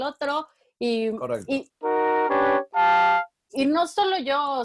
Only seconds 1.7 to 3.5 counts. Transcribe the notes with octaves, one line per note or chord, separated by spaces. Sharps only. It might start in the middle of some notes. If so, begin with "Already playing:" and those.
D#4 F#4 A#4
C#4 D4 G4 B4 C#5
G4 F5 A5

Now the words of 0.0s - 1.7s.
otro. Y, y,